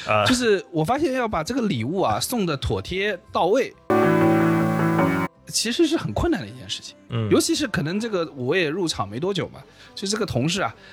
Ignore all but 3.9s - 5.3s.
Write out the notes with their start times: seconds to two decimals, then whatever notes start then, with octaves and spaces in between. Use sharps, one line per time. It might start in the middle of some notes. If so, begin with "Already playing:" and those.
Already playing: A2 D4 F#4
4.03 E3
4.21 A2
4.40 E3
4.60 A2
4.79 E3
4.99 F#2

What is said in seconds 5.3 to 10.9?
其实是很困难的一件事情。嗯，尤其是可能这个我也入场没多久嘛，就这个同事啊